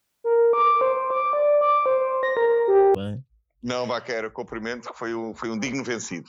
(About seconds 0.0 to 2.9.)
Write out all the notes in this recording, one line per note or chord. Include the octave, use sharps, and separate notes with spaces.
A#4
D6
C5
D6
D5
D6
C5
A#6
A#4
G4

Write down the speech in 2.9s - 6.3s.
bem. Não, Baquera, cumprimento, que foi um, foi um digno vencido.